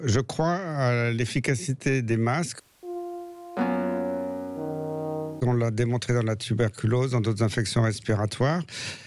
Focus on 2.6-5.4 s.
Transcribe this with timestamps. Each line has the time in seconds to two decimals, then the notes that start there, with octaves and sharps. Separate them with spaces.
2.84 F4
3.57 F#2 B3 C#4
4.57 D#3